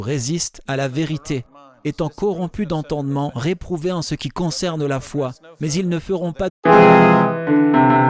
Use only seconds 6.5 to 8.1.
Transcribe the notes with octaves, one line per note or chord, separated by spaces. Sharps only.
C3 E3 F3 G#3 C4 G#4
D3
C3
C3